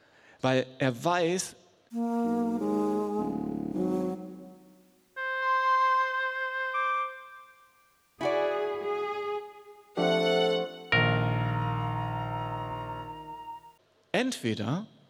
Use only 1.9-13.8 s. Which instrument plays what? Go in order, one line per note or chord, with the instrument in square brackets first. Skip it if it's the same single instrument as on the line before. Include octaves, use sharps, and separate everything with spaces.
[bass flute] A#3
[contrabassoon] B1
[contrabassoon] D#2 [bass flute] G#3
[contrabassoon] D1
[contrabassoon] G#1 [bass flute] F#3
[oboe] C5
[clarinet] C6
D6
[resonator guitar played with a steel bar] E4 F#4 D5 [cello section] G#4
[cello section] G#4
[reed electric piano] F3 D4 G4 [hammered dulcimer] A3 C4 [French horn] A4 [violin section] F#5
[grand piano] A#1 [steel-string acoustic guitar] D#3 F5 [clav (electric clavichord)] A#4 [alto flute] A#5